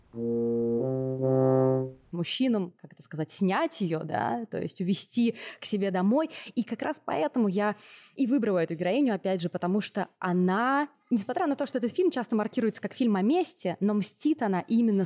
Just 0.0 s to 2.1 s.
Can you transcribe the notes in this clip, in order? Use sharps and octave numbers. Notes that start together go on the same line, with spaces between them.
A#2
C3
C3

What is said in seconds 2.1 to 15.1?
мужчинам, как это сказать, снять ее, да, то есть увести к себе домой. И как раз поэтому я и выбрала эту героиню, опять же, потому что она Несмотря на то, что этот фильм часто маркируется как фильм о месте, но мстит она именно